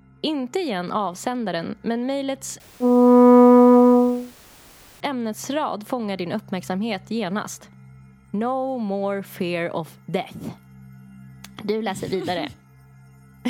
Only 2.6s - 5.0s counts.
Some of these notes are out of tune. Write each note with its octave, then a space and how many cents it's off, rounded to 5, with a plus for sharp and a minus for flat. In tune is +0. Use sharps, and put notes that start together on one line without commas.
B3 -5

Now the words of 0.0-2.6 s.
inte igen avsändaren men mejlets